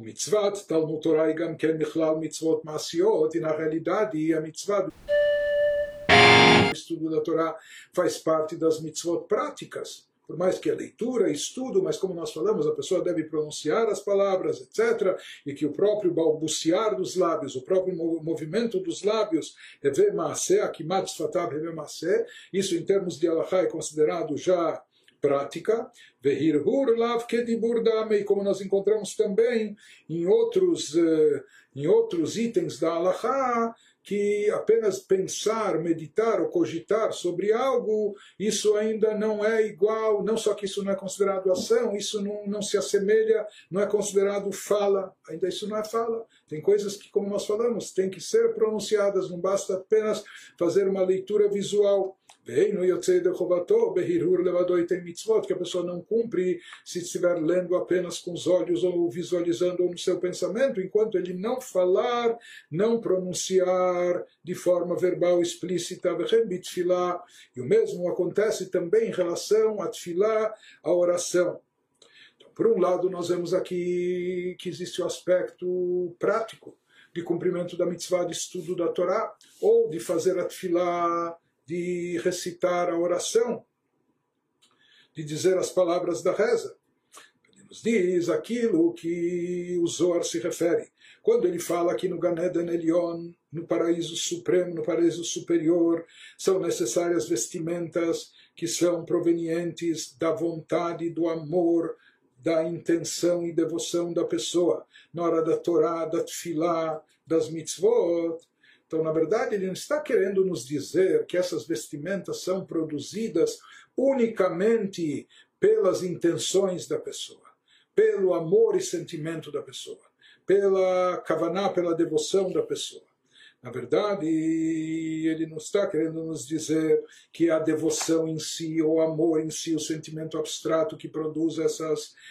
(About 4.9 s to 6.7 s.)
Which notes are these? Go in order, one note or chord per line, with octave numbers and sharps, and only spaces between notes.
D5
F#2 A#2 G#4 F5